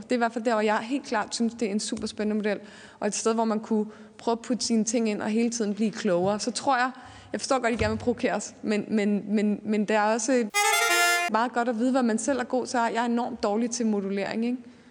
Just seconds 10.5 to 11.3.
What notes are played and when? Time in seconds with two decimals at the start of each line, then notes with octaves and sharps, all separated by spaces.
10.55 G#4
10.64 A4
10.72 F5
10.81 A#4
10.89 F4